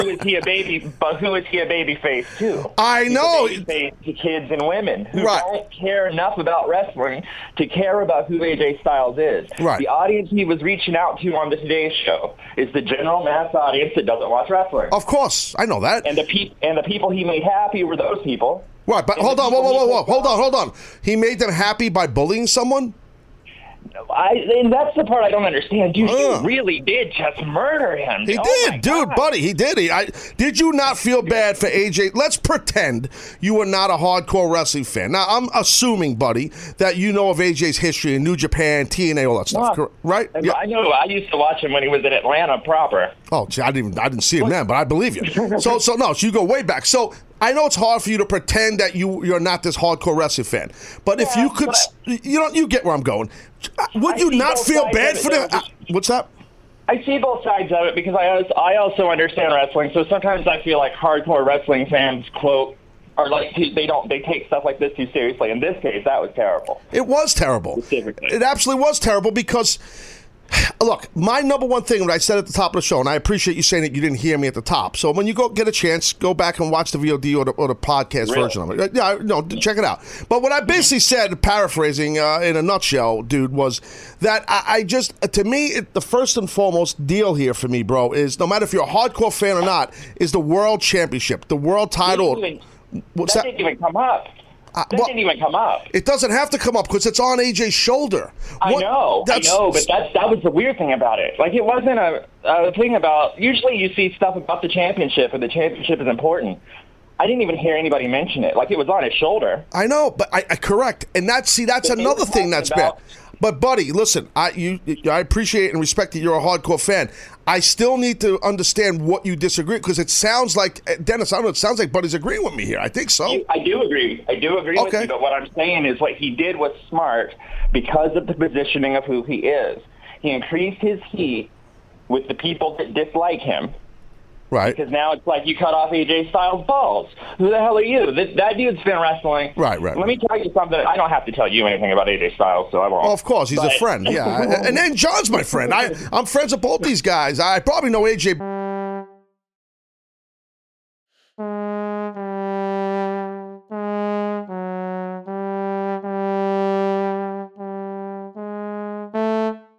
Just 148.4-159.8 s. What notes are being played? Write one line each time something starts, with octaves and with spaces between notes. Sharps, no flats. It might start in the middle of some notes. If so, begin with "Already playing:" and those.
Already playing: G3
G#3
G3
G#3
F#3
G3
G3
G3
G#3
A3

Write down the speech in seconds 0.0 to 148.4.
is he a baby? But who is he a baby face to? I He's know. A baby face to kids and women who Right. don't care enough about wrestling to care about who AJ Styles is. Right. The audience he was reaching out to on the Today Show is the general mass audience that doesn't watch wrestling. Of course, I know that. And the pe- and the people he made happy were those people. Right, but hold on, whoa, whoa, whoa, whoa, hold on, hold on. He made them happy by bullying someone. I, and that's the part I don't understand. Dude, he really did just murder him. He Oh did, dude, God. buddy. He did. He, I, did you not feel bad for AJ? Let's pretend you were not a hardcore wrestling fan. Now, I'm assuming, buddy, that you know of AJ's history in New Japan, TNA, all that stuff, No. right? And Yeah. I know. I used to watch him when he was in Atlanta proper. Oh, gee, I didn't even I didn't see him then, but I believe you. So so no, so you go way back. So I know it's hard for you to pretend that you you're not this hardcore wrestling fan, but if you could, you know, you get where I'm going. Would you not feel bad for it, the? though. uh, what's up? I see both sides of it because I also, I also understand wrestling. So sometimes I feel like hardcore wrestling fans quote are like they don't they take stuff like this too seriously. In this case, that was terrible. It was terrible. It absolutely was terrible because, look, my number one thing, what I said at the top of the show, and I appreciate you saying that you didn't hear me at the top. So when you go get a chance, go back and watch the VOD or the, or the podcast Really? version of it. Yeah, no, check it out. But what I basically said, paraphrasing uh, in a nutshell, dude, was that I, I just, to me, it, the first and foremost deal here for me, bro, is no matter if you're a hardcore fan or not, is the world championship, the world title. What's that, that? didn't even come up. Uh, well- didn't even come up. It doesn't have to come up because it's on AJ's shoulder. I What- know, I know, but that's that was the weird thing about it. Like it wasn't a, a thing about. Usually, you see stuff about the championship, and the championship is important. I didn't even hear anybody mention it. Like it was on his shoulder. I know, but I, I correct, and that's see, that's But another thing that's about- bad. But buddy, listen, I you I appreciate and respect that you're a hardcore fan. I still need to understand what you disagree because it sounds like eh, Dennis. I don't know. It sounds like Buddy's agreeing with me here. I think so. I do agree. I do agree with Okay. you. But what I'm saying is, what he did was smart because of the positioning of who he is. He increased his heat with the people that dislike him. Right. Because now it's like you cut off AJ Styles' balls. Who the hell are you? That, that dude's been wrestling. Right, right, Let me tell you something. I don't have to tell you anything about AJ Styles, so I won't. Oh, of course, he's a friend. Yeah, and, then John's my friend. I I'm friends with both these guys. I probably know AJ